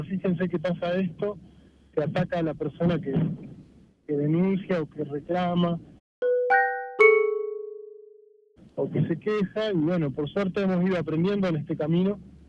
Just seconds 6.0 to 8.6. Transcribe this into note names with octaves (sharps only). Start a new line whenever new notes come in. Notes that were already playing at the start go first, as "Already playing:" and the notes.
B4
G5 F#6 G6 A#6
G#4 A4 C#6 C#7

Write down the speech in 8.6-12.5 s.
o que se queja y bueno, por suerte hemos ido aprendiendo en este camino